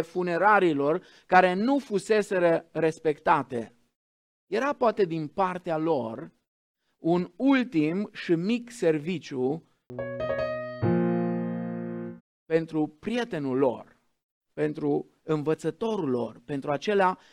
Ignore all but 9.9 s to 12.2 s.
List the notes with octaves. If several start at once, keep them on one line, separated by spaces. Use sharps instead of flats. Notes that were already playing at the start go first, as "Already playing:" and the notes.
Already playing: B2
C#5
D#5
C#5
D#5
A#2 F3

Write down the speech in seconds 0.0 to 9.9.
funerarilor, care nu fuseseră respectate. Era poate din partea lor un ultim și mic serviciu